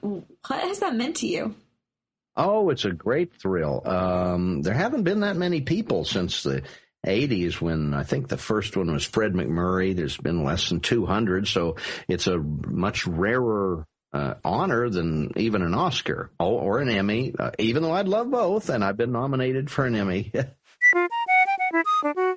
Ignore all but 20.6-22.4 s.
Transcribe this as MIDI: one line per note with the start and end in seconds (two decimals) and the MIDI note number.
20.82 20.94 95
20.94 21.06 65
21.11 21.24 82
21.27 21.45 78
21.47 21.55 79
21.59 21.71 78
21.72 21.81 64
21.85 22.02 87
22.04 22.11 62
22.16 22.31 66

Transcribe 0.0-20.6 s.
What has that meant to you? Oh, it's a great thrill. Um, there haven't been that many people since the 80s when I think the first one was Fred MacMurray. There's been less than 200, so it's a much rarer uh, honor than even an Oscar or, or an Emmy, uh, even though I'd love both, and I've been nominated for an Emmy